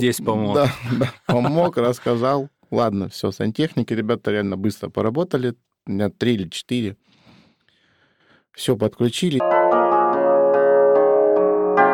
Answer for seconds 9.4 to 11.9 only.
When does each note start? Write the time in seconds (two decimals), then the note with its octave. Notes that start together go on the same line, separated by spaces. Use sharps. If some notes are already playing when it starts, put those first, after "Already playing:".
Already playing: F3 C#5 D#5
9.51 A4 B4
9.71 A#3 G#4 A#4
9.91 F#4 G#4
10.13 C#3
10.54 C#3
10.95 D#3
11.36 F#3
11.77 C3 F4 G4